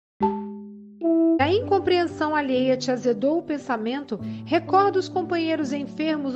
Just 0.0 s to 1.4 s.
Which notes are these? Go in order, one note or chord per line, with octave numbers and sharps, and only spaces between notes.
G#3 G4 A5
E4